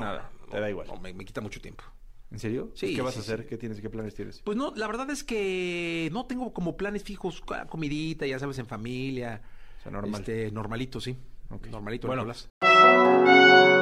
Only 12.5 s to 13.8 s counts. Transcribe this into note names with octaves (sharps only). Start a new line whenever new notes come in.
F#3 E5
B3
C#3
C#3 F#5
F#3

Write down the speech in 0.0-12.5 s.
Nada, no, te da igual. no, me, me quita mucho tiempo. ¿En serio? Sí, ¿Qué vas sí, a hacer? sí. ¿Qué tienes? ¿Qué planes tienes? Pues no, la verdad es que no tengo como planes fijos, ah, comidita, ya sabes, en familia. O sea, normal. Este, normalito, sí. Normalito, Bueno, Nicolás.